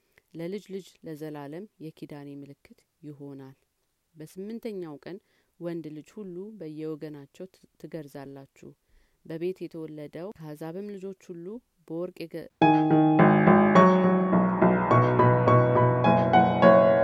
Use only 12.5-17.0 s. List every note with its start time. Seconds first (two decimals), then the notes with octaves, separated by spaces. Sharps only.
12.61 D#3 G#5
12.90 D#3
13.19 G#1
13.47 G#1
13.75 F#3 C#6
14.04 F#3
14.33 B1
14.62 B1
14.91 B2 C#6
15.19 B2 B5
15.47 B2 C#6
15.76 B2 B5
16.04 F#1 G#5
16.33 F#1 F#5
16.62 F#1 C#5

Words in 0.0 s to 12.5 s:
ለልጅ ልጅ ለዘላለም የኪዳኔ ምልክት ይሆናል። በስምንተኛው ቀን ወንድ ልጅ ሁሉ በየወገናቸው ትገርዛላችሁ። በቤት የተወለደው ከአሕዛብም ልጆች ሁሉ በወርቅ